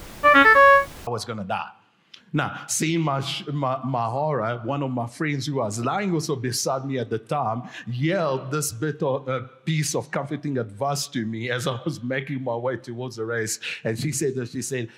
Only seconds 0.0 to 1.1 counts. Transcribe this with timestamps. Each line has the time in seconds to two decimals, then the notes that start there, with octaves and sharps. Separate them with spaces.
0.24 D5
0.35 C#4
0.45 A4
0.55 C#5